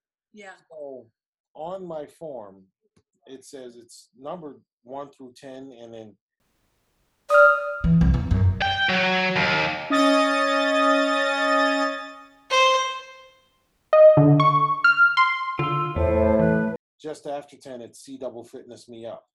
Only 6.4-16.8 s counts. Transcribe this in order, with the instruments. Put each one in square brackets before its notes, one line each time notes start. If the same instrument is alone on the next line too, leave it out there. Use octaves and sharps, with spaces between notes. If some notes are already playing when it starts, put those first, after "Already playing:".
[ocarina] D5 [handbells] D#6 F6
[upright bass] E3
C2
E2
F#2
[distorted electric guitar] G5
F#3
D#2
[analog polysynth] C#4 D#5 D#6 A6
[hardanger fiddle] C5
[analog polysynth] D#5
D3
C#6
F6
C6
[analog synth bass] D3 [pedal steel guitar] F4 C6 [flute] E6
[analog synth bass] E2 [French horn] A2 [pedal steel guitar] A3 [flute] C5
[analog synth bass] E3 [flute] B4